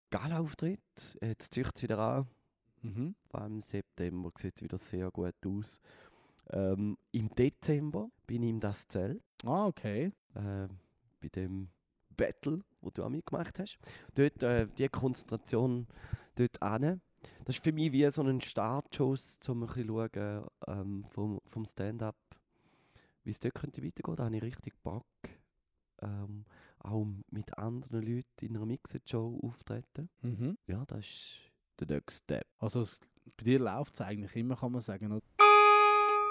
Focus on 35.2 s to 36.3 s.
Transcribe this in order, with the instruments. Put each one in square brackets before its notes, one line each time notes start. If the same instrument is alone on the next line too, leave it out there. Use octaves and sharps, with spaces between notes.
[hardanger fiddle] G#4 [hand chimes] D#6 D7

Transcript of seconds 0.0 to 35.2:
Gala-Auftritt, jetzt zieht es wieder an. Mhm. Vor allem im September sieht es wieder sehr gut aus. Ähm, Im Dezember bin ich im Das Zelt, Ah, okay. äh, bei dem Battle, wo du auch mitgemacht hast. Dort äh, die Konzentration dort an. Das ist für mich wie so ein Startschuss, um ein bisschen schauen, ähm, vom, vom Stand-up, wie es dort könnte weitergehen. Da habe ich richtig Bock. ähm, auch mit anderen Leuten in einer Mixed-Show auftreten. Mhm. Ja, das ist der nächste Step. Also es, bei dir läuft es eigentlich immer, kann man sagen.